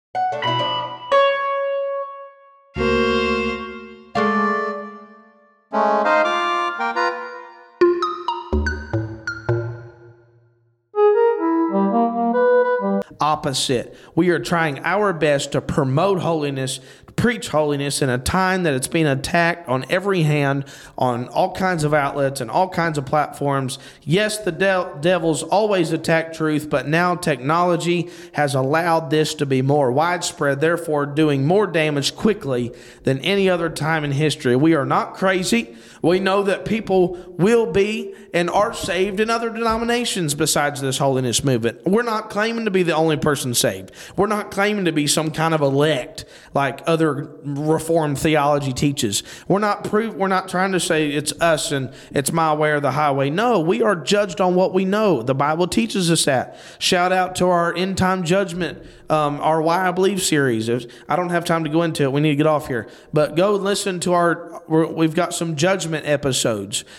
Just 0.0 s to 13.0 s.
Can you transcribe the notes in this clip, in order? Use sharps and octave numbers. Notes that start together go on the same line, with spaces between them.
F#5
A3 D4
B2 E4 B5
F3 D4
C#5
C#2 A3 A#3 F#4 A#4 C5 F5
G#3 A3 D5 F5
G#3 A3 C#4
D#4 C5 D#5 F5
F4 D6 F6
A#3 A#4 G5
F4 B4 A#5
F4
D#6
A#5
D2
F#6
A2
F6
A#2
G#4
A#4
E4
G3
A#3
A#3
B4
B4
G3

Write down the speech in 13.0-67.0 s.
opposite. We are trying our best to promote holiness, preach holiness in a time that it's being attacked on every hand, on all kinds of outlets and all kinds of platforms. Yes, the de- devil's always attack truth, but now technology has allowed this to be more widespread, therefore, doing more damage quickly than any other time in history. We are not crazy. We know that people will be and are saved in other denominations besides this holiness movement. We're not claiming to be the only person saved. We're not claiming to be some kind of elect like other reformed theology teaches. We're not proof we're not trying to say it's us and it's my way or the highway. No, we are judged on what we know. The Bible teaches us that. Shout out to our end time judgment, um, our Why I Believe series. I don't have time to go into it. We need to get off here. But go listen to our we've got some judgment judgment episodes